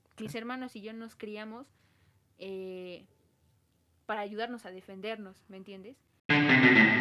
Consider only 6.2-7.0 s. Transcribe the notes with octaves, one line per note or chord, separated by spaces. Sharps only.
D3
C3
B2
A2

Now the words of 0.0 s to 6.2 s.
Mis hermanos y yo nos criamos eh, para ayudarnos a defendernos, ¿me entiendes?